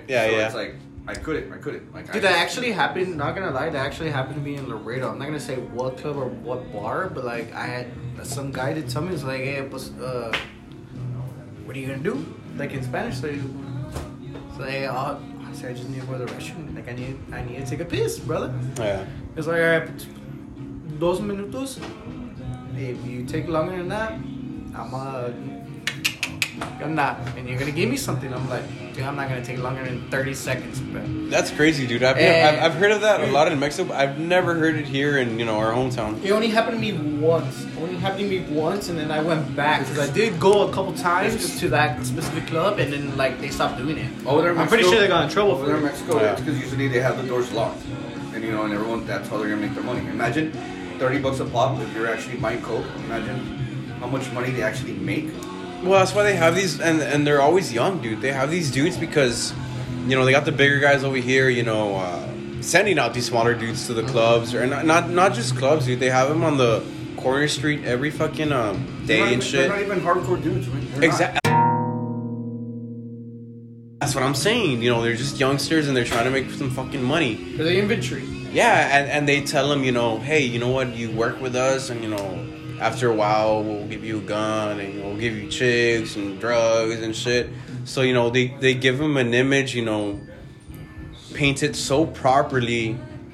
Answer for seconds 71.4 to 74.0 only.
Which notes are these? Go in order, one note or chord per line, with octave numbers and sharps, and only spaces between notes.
A#2 D#3 B3 A#4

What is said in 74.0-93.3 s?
That's what I'm saying. You know, they're just youngsters and they're trying to make some fucking money. For the inventory. Yeah, and, and they tell them, you know, hey, you know what, you work with us, and you know, after a while, we'll give you a gun, and we'll give you chicks and drugs and shit. So you know, they they give them an image, you know, painted so properly